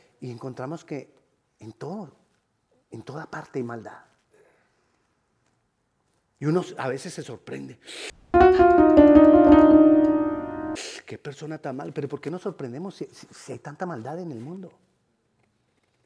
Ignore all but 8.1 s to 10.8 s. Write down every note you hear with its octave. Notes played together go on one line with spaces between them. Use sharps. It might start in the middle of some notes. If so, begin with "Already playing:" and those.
F4
F#4
F4
D#4
D4
D#4
F4
D4
D#4
D#4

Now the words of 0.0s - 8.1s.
y encontramos que en todo, en toda parte hay maldad. Y uno a veces se sorprende,